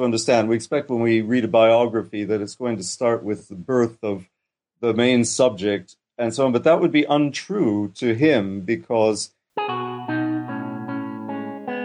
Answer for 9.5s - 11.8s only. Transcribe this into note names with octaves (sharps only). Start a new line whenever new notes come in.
G#4
B2 F#4
B2 D#4
A2 C#4
A2 C#4
G#3 C#4
G#3 B3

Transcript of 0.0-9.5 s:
understand. We expect when we read a biography that it's going to start with the birth of the main subject and so on, but that would be untrue to him because